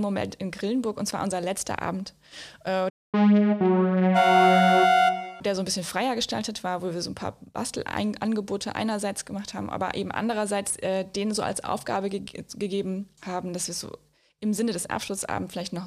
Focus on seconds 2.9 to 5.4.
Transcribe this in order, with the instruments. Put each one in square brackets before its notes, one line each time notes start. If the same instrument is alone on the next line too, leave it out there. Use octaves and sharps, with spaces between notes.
[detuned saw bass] G#3
F#3
[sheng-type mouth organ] F5 F#5